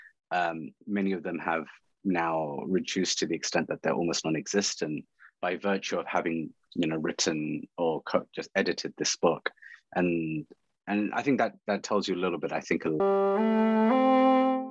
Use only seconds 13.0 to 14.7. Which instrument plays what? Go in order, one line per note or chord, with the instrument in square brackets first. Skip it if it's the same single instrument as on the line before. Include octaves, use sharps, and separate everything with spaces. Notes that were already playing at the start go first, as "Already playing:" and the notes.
Already playing: [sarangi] G3
A3
C4